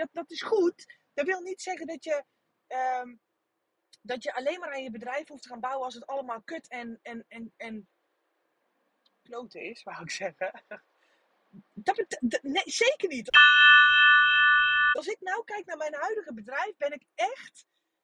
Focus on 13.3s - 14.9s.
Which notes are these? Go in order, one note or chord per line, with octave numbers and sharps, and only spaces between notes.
D6 F#6 A6 E7 G7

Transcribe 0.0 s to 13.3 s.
Dat, dat is goed. Dat wil niet zeggen dat je, ehm, dat je alleen maar aan je bedrijf hoeft te gaan bouwen als het allemaal kut en, en, en, en kloten is, wou ik zeggen. Dat, zeker niet.